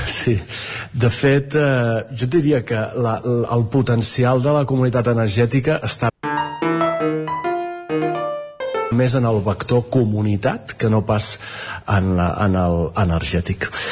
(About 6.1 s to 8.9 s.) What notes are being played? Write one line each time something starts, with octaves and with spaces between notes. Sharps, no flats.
D3
A#5
E3
E5
D#3
B5
F4
D#3
F4
D5
C5
A4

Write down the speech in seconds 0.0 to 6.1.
sí. De fet, eh, jo et diria que la, el potencial de la comunitat energètica està